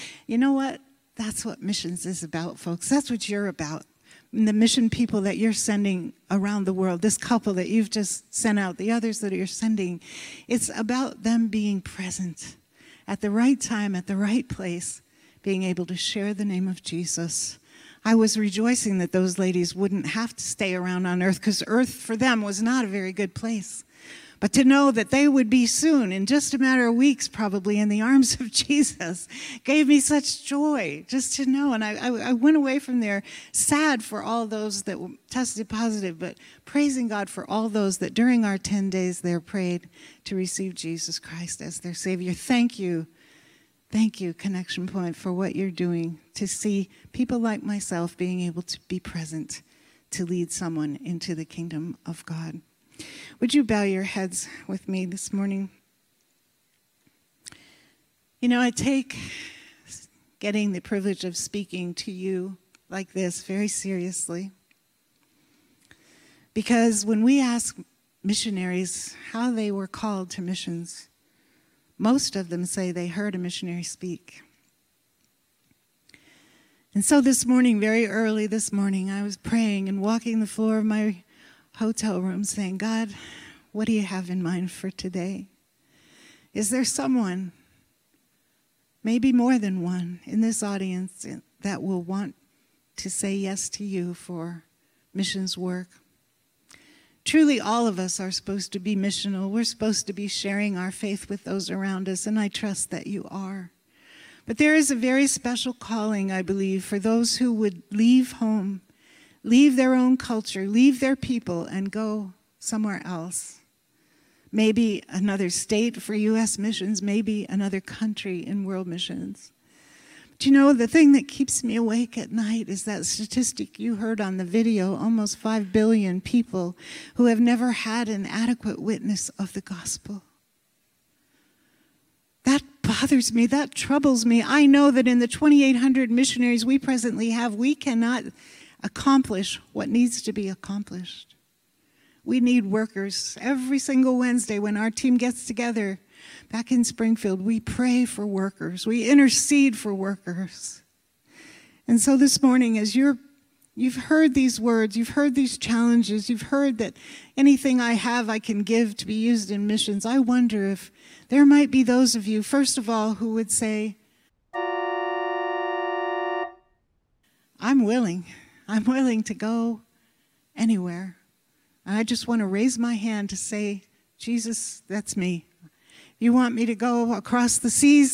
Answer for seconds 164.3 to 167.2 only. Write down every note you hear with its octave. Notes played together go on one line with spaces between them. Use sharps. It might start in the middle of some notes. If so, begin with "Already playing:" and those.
F4 F#4 D5 A#5